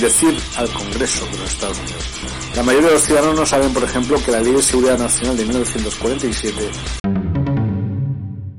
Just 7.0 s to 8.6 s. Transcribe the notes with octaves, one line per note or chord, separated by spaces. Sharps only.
G2
F#2
E2
C#3
C#3
A2
G2
B2
C#3
G2
F#2